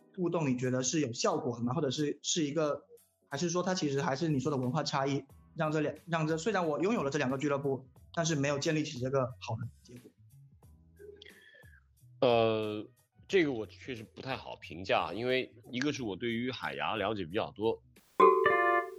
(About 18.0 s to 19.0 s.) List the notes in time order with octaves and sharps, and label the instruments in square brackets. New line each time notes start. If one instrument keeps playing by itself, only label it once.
[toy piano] F#4 G4 A4
[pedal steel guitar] F4 D5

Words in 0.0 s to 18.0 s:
互动，你觉得是有效果的吗？或者是是一个，还是说它其实还是你说的文化差异，让这两让这虽然我拥有了这两个俱乐部，但是没有建立起这个好的结果。呃，这个我确实不太好评价，因为一个是我对于海牙了解比较多，